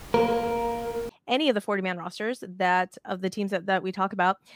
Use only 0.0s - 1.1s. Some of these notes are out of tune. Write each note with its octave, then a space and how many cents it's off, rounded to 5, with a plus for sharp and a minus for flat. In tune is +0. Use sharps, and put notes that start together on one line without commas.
A#3 +0 A#4 +10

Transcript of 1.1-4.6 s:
Any of the 40 man rosters that of the teams that, that we talk about